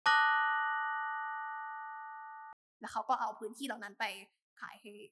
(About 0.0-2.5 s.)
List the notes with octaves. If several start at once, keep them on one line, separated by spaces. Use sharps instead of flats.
A5 D6 D#6 F#6 A#6 F#7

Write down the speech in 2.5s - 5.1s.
แล้วเขาก็เอาพื้นที่เหล่านั้นไปขายให้